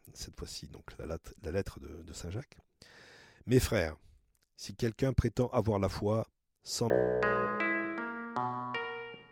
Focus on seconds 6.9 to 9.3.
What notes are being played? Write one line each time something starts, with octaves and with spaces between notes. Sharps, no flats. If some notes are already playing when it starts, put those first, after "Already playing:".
Already playing: B1
G#3
E4
A#3
B2
A#4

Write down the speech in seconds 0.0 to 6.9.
cette fois-ci donc la, la lettre de Saint Jacques. Mes frères, si quelqu'un prétend avoir la foi sans